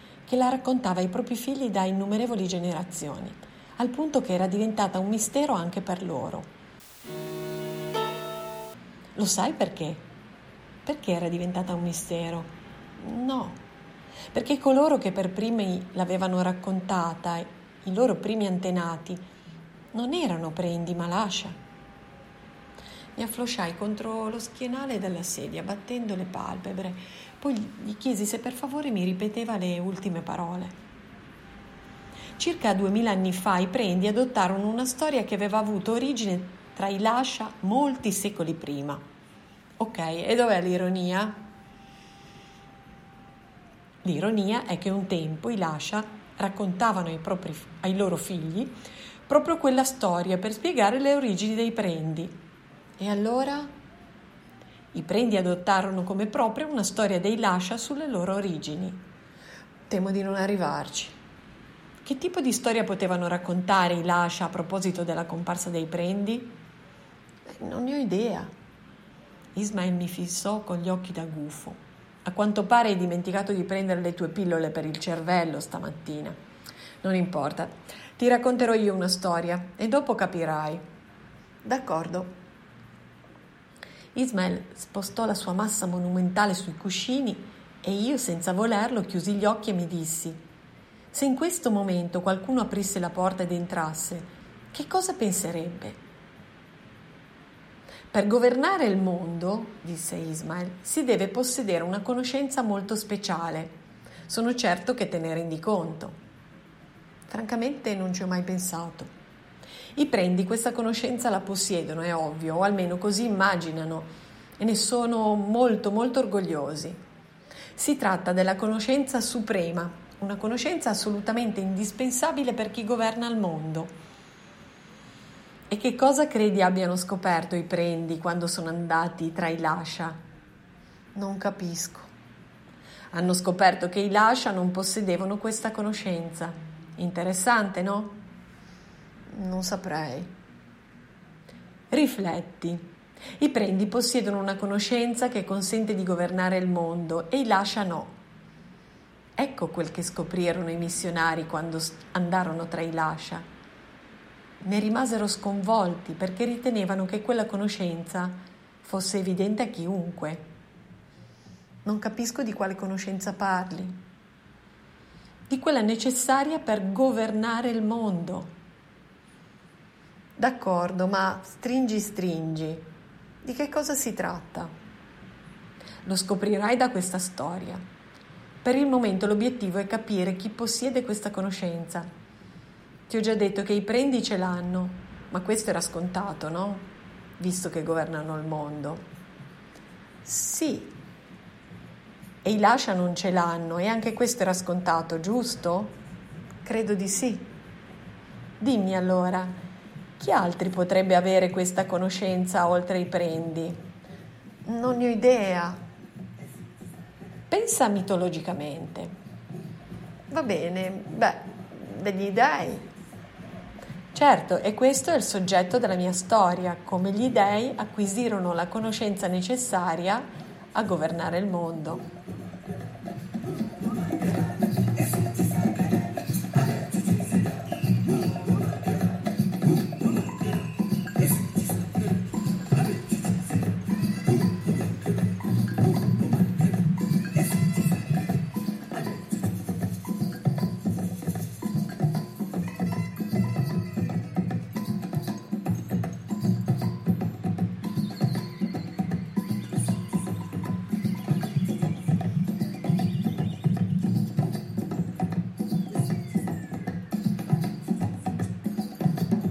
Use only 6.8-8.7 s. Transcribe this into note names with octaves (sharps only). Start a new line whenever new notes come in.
D#3 A3 F#4
A4 E5 A#5